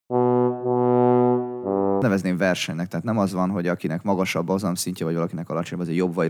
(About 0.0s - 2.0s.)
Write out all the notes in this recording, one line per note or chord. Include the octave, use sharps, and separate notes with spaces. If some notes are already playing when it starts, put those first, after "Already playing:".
B2
B2
G2